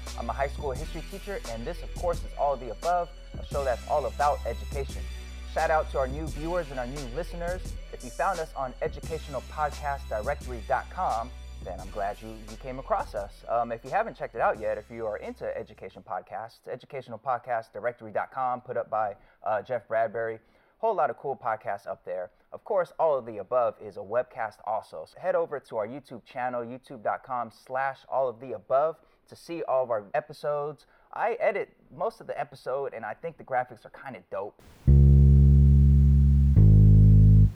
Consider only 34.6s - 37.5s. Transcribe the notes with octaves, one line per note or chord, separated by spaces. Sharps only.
C#2
G#1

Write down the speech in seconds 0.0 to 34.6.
I'm a high school history teacher, and this, of course, is All the Above, a show that's all about education. Shout out to our new viewers and our new listeners. If you found us on educationalpodcastdirectory.com, then I'm glad you, you came across us. Um, if you haven't checked it out yet, if you are into education podcasts, educationalpodcastdirectory.com, put up by uh, Jeff Bradbury. Whole lot of cool podcasts up there. Of course, all of the above is a webcast also. So head over to our YouTube channel, youtube.com slash all of the above to see all of our episodes. I edit most of the episode and I think the graphics are kind of dope.